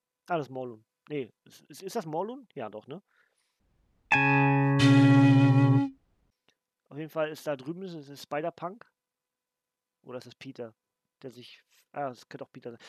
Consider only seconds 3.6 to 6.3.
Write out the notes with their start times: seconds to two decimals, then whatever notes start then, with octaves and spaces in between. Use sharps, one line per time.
4.12 C#3 G#5 A5
4.80 B2 C#4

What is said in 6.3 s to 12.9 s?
Auf jeden Fall ist da drüben ist, ist Spider-Punk. Oder ist es Peter? Der sich. Ah, das könnte auch Peter sein.